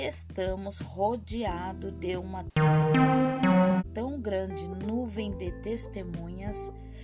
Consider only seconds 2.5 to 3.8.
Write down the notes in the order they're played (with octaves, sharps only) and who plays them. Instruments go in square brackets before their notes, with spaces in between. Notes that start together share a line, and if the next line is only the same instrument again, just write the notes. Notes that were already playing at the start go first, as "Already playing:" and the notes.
[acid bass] D#3
C4
F#3